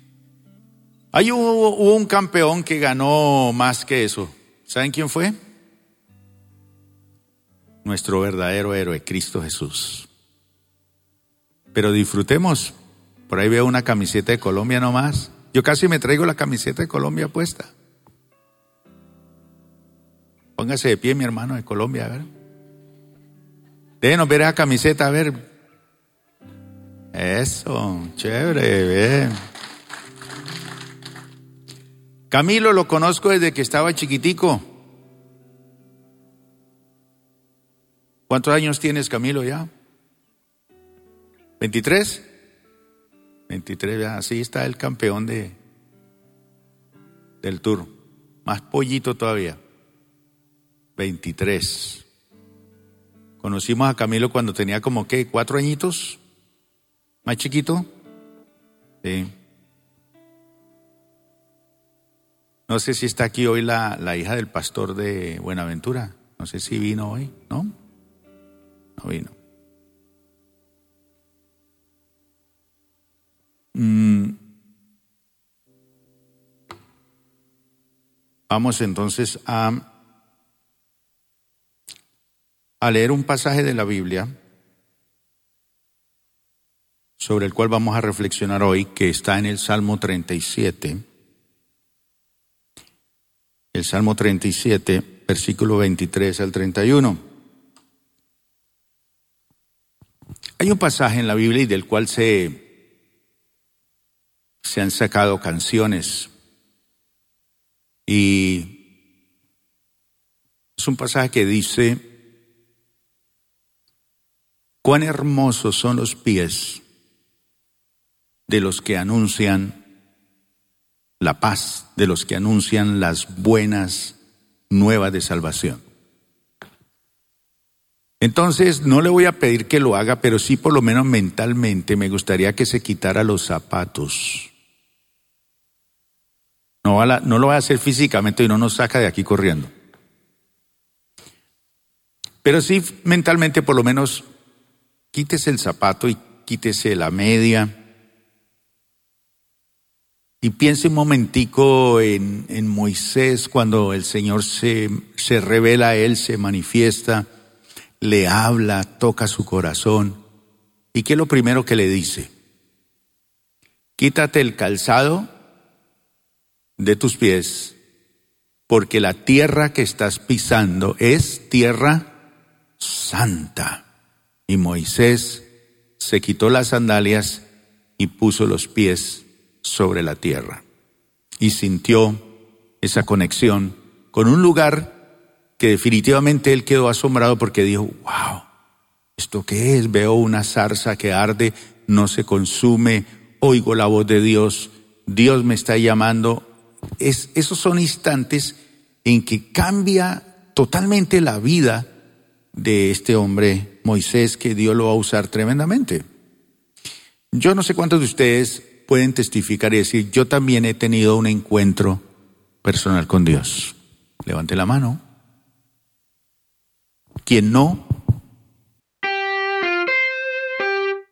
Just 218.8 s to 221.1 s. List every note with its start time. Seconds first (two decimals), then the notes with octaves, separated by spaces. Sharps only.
219.04 G4
219.63 F4
219.88 C5
220.60 G4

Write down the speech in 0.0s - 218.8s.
Hay hubo, hubo un campeón que ganó más que eso. ¿Saben quién fue? nuestro verdadero héroe, Cristo Jesús. Pero disfrutemos. Por ahí veo una camiseta de Colombia nomás. Yo casi me traigo la camiseta de Colombia puesta. Póngase de pie, mi hermano de Colombia, a ver. Déjenos ver esa camiseta, a ver. Eso, chévere, bien. Camilo lo conozco desde que estaba chiquitico. ¿Cuántos años tienes, Camilo, ya? ¿23? 23, así está el campeón de, del tour. Más pollito todavía. 23. Conocimos a Camilo cuando tenía como, ¿qué? ¿Cuatro añitos? ¿Más chiquito? Sí. No sé si está aquí hoy la, la hija del pastor de Buenaventura. No sé si vino hoy, ¿no? No vino. Mm. Vamos entonces a, a leer un pasaje de la Biblia sobre el cual vamos a reflexionar hoy, que está en el Salmo 37. El Salmo 37, versículo 23 al 31. Hay un pasaje en la Biblia y del cual se, se han sacado canciones. Y es un pasaje que dice, cuán hermosos son los pies de los que anuncian la paz, de los que anuncian las buenas nuevas de salvación. Entonces, no le voy a pedir que lo haga, pero sí por lo menos mentalmente me gustaría que se quitara los zapatos. No, no lo va a hacer físicamente y no nos saca de aquí corriendo. Pero sí mentalmente por lo menos quítese el zapato y quítese la media. Y piense un momentico en, en Moisés cuando el Señor se, se revela a él, se manifiesta, le habla, toca su corazón. ¿Y qué es lo primero que le dice? Quítate el calzado de tus pies, porque la tierra que estás pisando es tierra santa. Y Moisés se quitó las sandalias y puso los pies sobre la tierra. Y sintió esa conexión con un lugar que definitivamente él quedó asombrado porque dijo, wow, ¿esto qué es? Veo una zarza que arde, no se consume, oigo la voz de Dios, Dios me está llamando. Es, esos son instantes en que cambia totalmente la vida de este hombre Moisés que Dios lo va a usar tremendamente. Yo no sé cuántos de ustedes pueden testificar y decir, yo también he tenido un encuentro personal con Dios. Levante la mano. ¿Quién no?